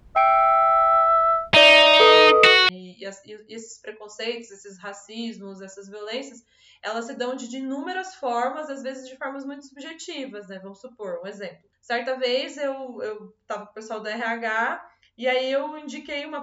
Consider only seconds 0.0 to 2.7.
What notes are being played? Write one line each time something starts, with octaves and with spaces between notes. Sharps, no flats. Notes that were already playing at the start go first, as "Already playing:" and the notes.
E5 G5 D7
D#4 D5 E5
A4 B4 D#5
F#4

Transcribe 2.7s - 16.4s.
E, e, as, e esses preconceitos, esses racismos, essas violências, elas se dão de, de inúmeras formas, às vezes de formas muito subjetivas, né? Vamos supor, um exemplo. Certa vez eu, eu tava com o pessoal do RH e aí eu indiquei uma